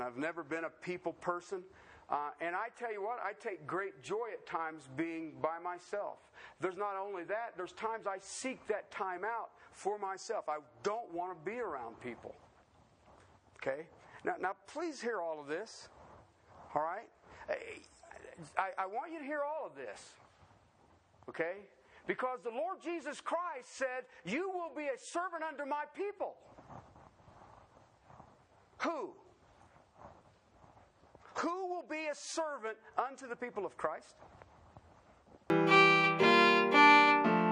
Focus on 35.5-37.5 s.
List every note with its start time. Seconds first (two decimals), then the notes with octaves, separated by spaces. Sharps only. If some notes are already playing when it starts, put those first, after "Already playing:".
Already playing: E3 G3
35.68 G4
36.20 G3 A#3 F4
36.72 D4
37.24 F3 A3